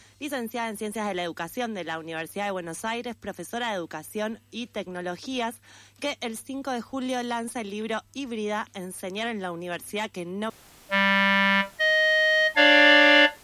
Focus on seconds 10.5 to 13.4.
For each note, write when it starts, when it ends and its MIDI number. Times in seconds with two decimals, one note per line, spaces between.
10.91 11.61 55
11.80 12.47 75
12.56 13.25 62
12.56 13.25 73
12.56 13.25 74
12.56 13.25 77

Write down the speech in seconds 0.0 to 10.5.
licenciada en Ciencias de la Educación de la Universidad de Buenos Aires, profesora de Educación y Tecnologías, que el 5 de julio lanza el libro Híbrida, Enseñar en la Universidad que no